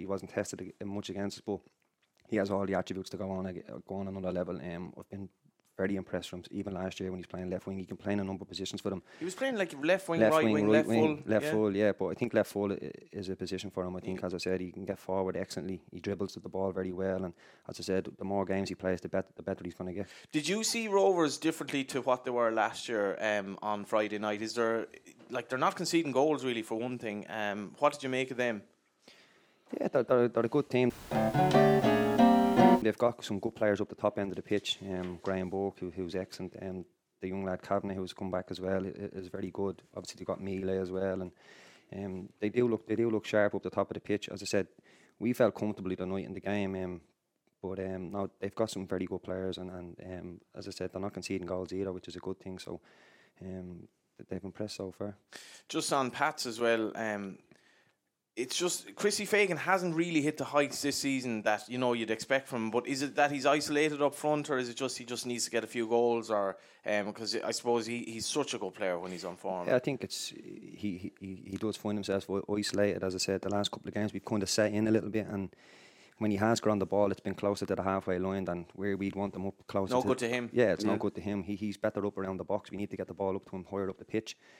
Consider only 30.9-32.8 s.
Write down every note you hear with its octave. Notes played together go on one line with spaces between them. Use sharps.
D2 A2
D3 F#3
D3 A3 C#4 G4 D5
A#2 A3 C#4 D4 G#4
G3 A#3 C4
F#3 G3 A#3 B3 F4